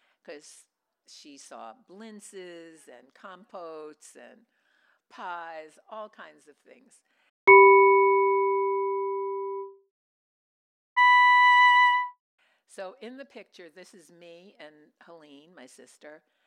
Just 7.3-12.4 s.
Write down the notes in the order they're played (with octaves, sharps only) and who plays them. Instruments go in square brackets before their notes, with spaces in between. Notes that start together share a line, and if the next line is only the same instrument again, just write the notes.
[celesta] G4 B5 C#7
[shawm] B5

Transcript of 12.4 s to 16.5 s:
So in the picture, this is me and Helene, my sister,